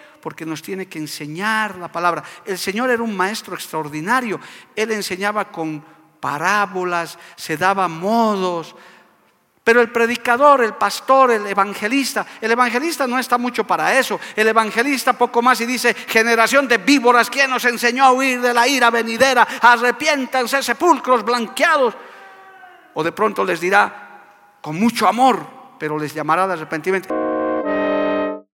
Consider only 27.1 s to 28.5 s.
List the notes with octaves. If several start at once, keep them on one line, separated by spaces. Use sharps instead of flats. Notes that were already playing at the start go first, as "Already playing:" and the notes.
Already playing: A#3 D#4 F#4 C5
G3 D4 A4 C5 D#5